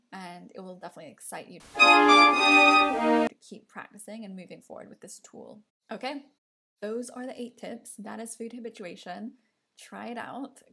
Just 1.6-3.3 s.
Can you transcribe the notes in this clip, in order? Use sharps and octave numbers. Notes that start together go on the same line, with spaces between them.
D4 F4 G#4 D#6
D6
D4 G4 D#6
A#3 D#4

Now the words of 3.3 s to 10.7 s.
to keep practicing and moving forward with this tool. Okay, those are the eight tips. That is food habituation. Try it out.